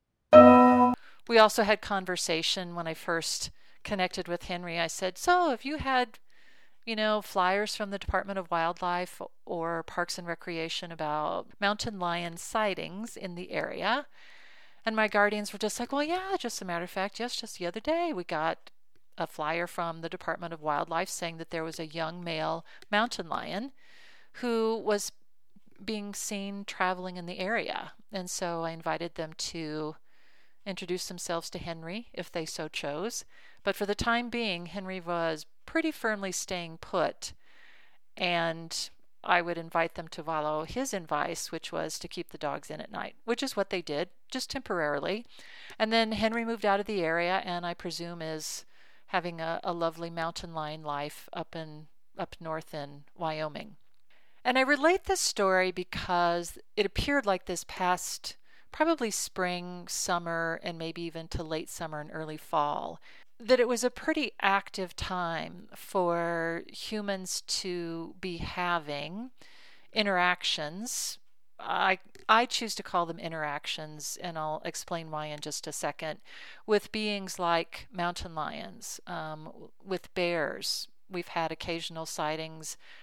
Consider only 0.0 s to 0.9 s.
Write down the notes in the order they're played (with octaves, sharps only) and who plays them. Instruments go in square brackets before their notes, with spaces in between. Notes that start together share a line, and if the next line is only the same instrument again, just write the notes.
[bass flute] B3 [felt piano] D#5 E6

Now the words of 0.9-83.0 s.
we also had conversation when I first connected with Henry. I said, So, have you had you know, flyers from the Department of Wildlife or Parks and Recreation about mountain lion sightings in the area. And my guardians were just like, well, yeah, just a matter of fact, yes, just the other day we got a flyer from the Department of Wildlife saying that there was a young male mountain lion who was being seen traveling in the area. And so I invited them to introduce themselves to Henry if they so chose. But for the time being, Henry was pretty firmly staying put. And I would invite them to follow his advice, which was to keep the dogs in at night, which is what they did, just temporarily. And then Henry moved out of the area, and I presume is having a, a lovely mountain lion life up in up north in Wyoming. And I relate this story because it appeared like this past probably spring, summer, and maybe even to late summer and early fall that it was a pretty active time for humans to be having interactions. I I choose to call them interactions, and I'll explain why in just a second. With beings like mountain lions, um, with bears, we've had occasional sightings